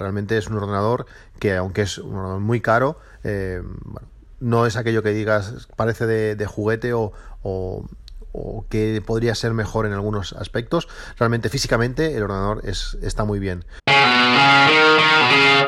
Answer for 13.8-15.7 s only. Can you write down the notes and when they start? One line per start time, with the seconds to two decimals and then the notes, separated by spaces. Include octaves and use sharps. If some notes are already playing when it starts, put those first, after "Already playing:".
13.88 C#3
14.03 B2
14.35 C#3
14.67 D#3
14.98 D#3
15.21 B2
15.30 C#3